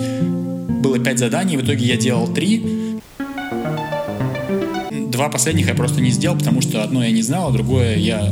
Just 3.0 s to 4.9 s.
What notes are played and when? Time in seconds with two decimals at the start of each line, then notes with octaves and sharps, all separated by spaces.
3.20 C#4
3.38 F#5
3.51 A#2
3.65 D#3
3.77 A5
3.92 D5
4.08 G#2
4.20 C3
4.35 D5
4.49 G3
4.61 E4
4.74 F#5